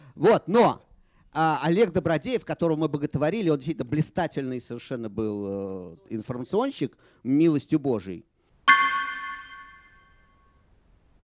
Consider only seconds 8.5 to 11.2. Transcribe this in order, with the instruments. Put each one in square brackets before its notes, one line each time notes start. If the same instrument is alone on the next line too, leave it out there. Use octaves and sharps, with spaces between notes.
[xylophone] C#6 F#6 G6 A6 C7